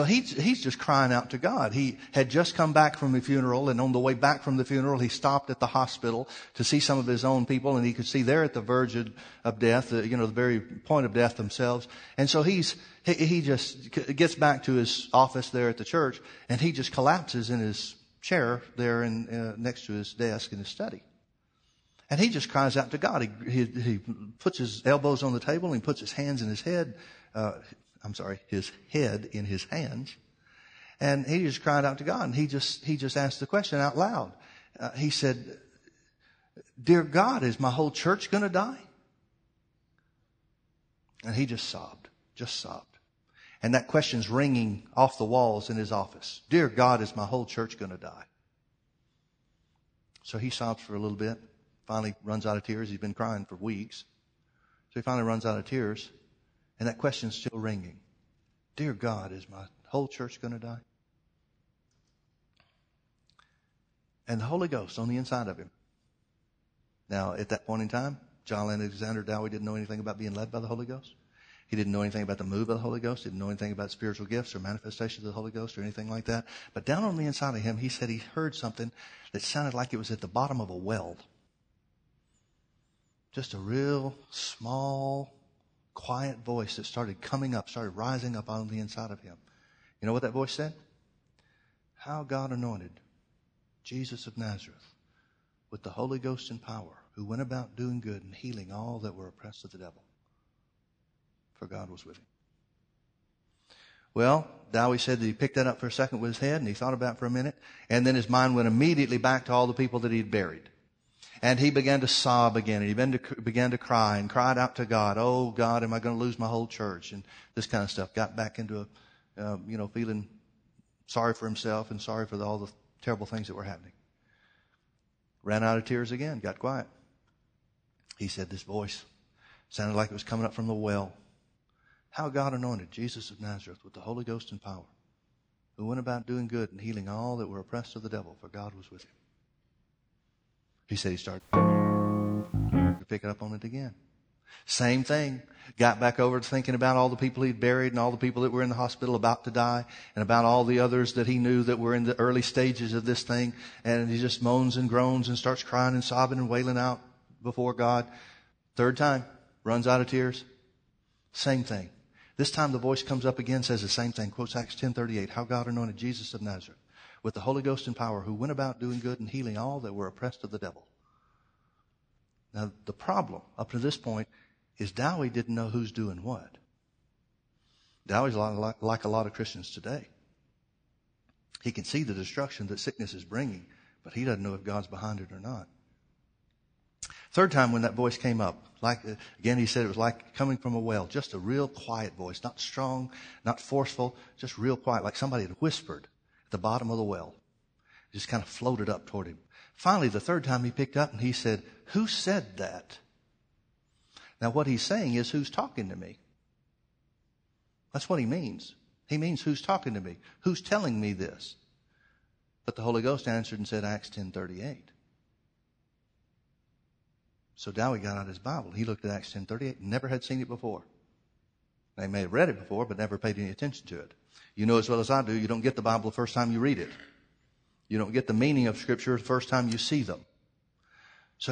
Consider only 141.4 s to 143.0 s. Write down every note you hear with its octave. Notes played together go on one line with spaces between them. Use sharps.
G#2 F3 C#6
G#1
F#1 F2 C#4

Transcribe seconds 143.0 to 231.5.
to pick up on it again. Same thing. Got back over to thinking about all the people he'd buried and all the people that were in the hospital about to die and about all the others that he knew that were in the early stages of this thing. And he just moans and groans and starts crying and sobbing and wailing out before God. Third time, runs out of tears. Same thing. This time the voice comes up again, says the same thing, quotes Acts 10:38, how God anointed Jesus of Nazareth with the Holy Ghost and power, who went about doing good and healing all that were oppressed of the devil. Now, the problem up to this point is Dowie didn't know who's doing what. Dowie's like, like a lot of Christians today. He can see the destruction that sickness is bringing, but he doesn't know if God's behind it or not. Third time when that voice came up, like again he said it was like coming from a well, just a real quiet voice, not strong, not forceful, just real quiet, like somebody had whispered at the bottom of the well. It just kind of floated up toward him. Finally, the third time he picked up and he said, Who said that? Now, what he's saying is, Who's talking to me? That's what he means. He means, Who's talking to me? Who's telling me this? But the Holy Ghost answered and said, Acts 10.38. So Dowie got out his Bible. He looked at Acts 10.38 never had seen it before. They may have read it before, but never paid any attention to it. You know as well as I do, you don't get the Bible the first time you read it. You don't get the meaning of scripture the first time you see them. So